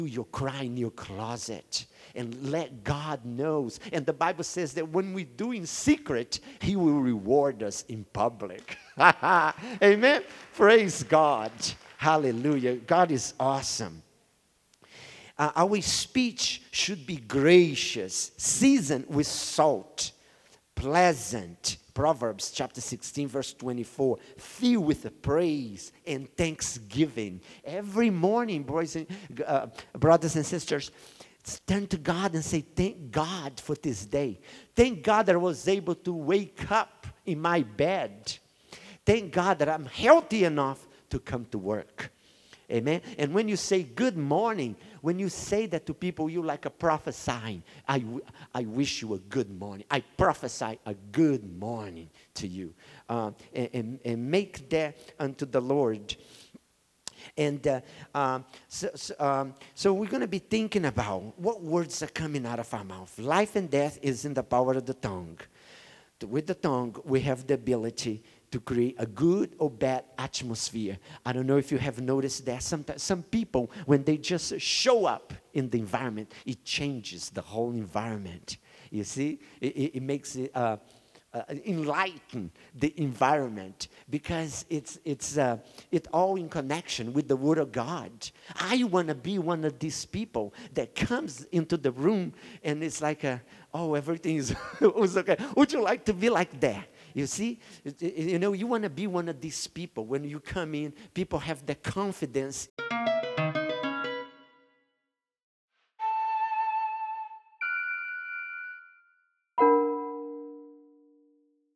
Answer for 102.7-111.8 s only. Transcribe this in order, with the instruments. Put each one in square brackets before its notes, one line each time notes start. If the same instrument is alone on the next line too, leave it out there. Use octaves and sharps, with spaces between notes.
[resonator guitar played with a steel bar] A#4
A#3
E5
B4
D#3
D#4
B4
C#4
B4
[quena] A5
[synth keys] F6 F#6 D7
[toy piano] D4 A#4 F#5 B5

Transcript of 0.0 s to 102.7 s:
your cry in your closet and let God knows. And the Bible says that when we do in secret, He will reward us in public. Amen. Praise God. Hallelujah. God is awesome. Uh, our speech should be gracious, seasoned with salt, pleasant. Proverbs chapter 16, verse 24, filled with praise and thanksgiving. Every morning, boys and, uh, brothers and sisters, turn to God and say, Thank God for this day. Thank God that I was able to wake up in my bed. Thank God that I'm healthy enough to come to work. Amen. And when you say good morning, when you say that to people, you like a prophesying. I, I wish you a good morning. I prophesy a good morning to you. Uh, and, and, and, make that unto the Lord. And uh, um, so, so, um, so, we're going to be thinking about what words are coming out of our mouth. Life and death is in the power of the tongue. With the tongue, we have the ability to create a good or bad atmosphere. I don't know if you have noticed that sometimes some people, when they just show up in the environment, it changes the whole environment. You see, it, it, it makes it uh, uh, enlighten the environment because it's it's uh, it all in connection with the Word of God. I want to be one of these people that comes into the room and it's like a, oh everything is okay. Would you like to be like that? You see, you know, you want to be one of these people. When you come in, people have the confidence